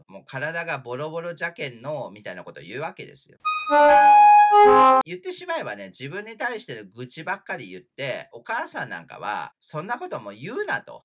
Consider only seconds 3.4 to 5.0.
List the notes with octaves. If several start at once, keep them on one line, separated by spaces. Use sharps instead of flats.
D#6
D4
G#5
G#4
C4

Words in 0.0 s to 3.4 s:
もう体がボロボロじゃけんの、みたいなことを言うわけですよ。